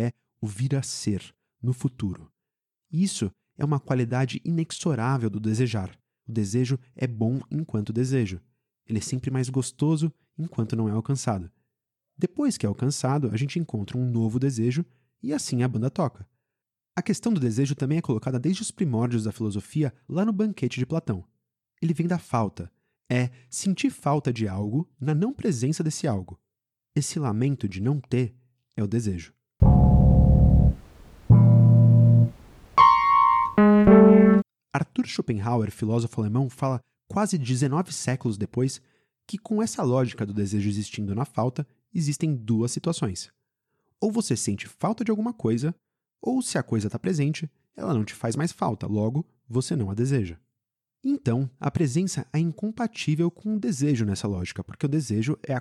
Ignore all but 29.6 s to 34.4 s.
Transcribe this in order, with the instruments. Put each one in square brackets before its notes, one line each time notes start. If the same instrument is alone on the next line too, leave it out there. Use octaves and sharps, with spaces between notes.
[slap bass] D1 C2
A#2 E3 G3
[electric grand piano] A#5 C6 C#6
G#3
[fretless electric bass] G3 [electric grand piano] A3 A4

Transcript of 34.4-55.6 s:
Arthur Schopenhauer, filósofo alemão, fala quase 19 séculos depois que, com essa lógica do desejo existindo na falta, existem duas situações. Ou você sente falta de alguma coisa, ou se a coisa está presente, ela não te faz mais falta, logo, você não a deseja. Então, a presença é incompatível com o desejo nessa lógica, porque o desejo é a